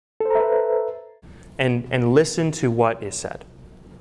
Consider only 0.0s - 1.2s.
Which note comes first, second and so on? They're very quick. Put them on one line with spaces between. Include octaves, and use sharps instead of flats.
A4 C5 A#5 E5 B4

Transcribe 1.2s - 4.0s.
And, and listen to what is said.